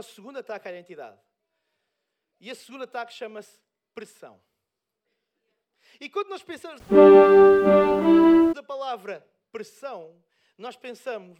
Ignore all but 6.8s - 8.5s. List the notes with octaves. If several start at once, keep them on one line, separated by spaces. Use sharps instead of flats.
G3 D4 G4
G3 D4
E4